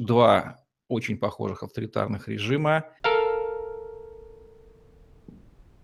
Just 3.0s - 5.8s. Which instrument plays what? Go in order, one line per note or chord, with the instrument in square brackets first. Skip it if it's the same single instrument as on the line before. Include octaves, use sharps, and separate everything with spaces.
[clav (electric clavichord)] A4 A#4 F5